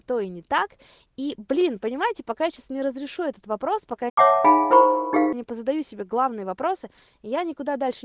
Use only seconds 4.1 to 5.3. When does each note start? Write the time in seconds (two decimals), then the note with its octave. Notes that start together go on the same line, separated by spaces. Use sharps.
4.17 C#5 E5 F#5 A5 D6
4.44 D#4 G#4 F5 G#5 B5
4.70 E4 A#4 C5 B5 C#6
5.13 D#4 G4 G#4 A#4 F5